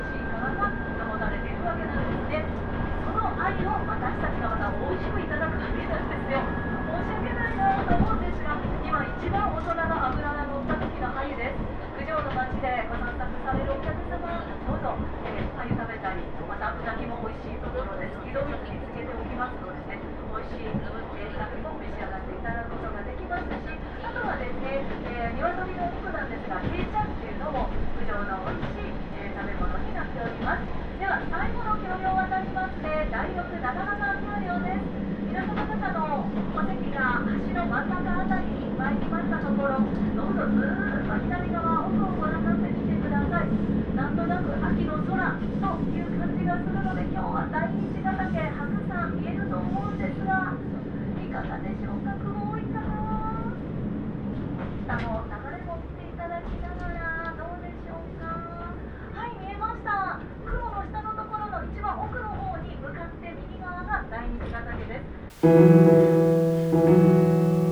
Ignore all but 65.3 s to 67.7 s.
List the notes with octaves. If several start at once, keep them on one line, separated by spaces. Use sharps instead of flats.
E3
F#3
E3
E3
F#3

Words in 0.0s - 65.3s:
しい川が保たれているわけなんですねそのアユを私たちがまた美味しくいただくわけなんですよ申し訳ないなと思うんですが今一番大人の脂が乗った時のアユです九条の町でご散策されるお客様どうぞ、えー、アユ食べたりまたうなぎも美味しいところです色々につけておきますのでね美味しいえーうなぎも召し上がっていただくことができますしあとはですね、えー、鶏のお肉なんですがケイちゃんっていうのも九条の美味しい、えー食べ物になっております では最後の橋梁を渡りますね第6長良川橋梁です皆様方の お席が橋の真ん中あたりに参りましたところどうぞずーっと左側奥をご覧になってみてくださいなんとなく秋の空という感じがするので今日は第一ヶ岳白山見えると思うんですがいかがでしょうか雲多いかな下の流れも見ていただきながらどうでしょうかはい見えました雲の下のところの一番奥の方に向かって右側が第二ヶ岳です。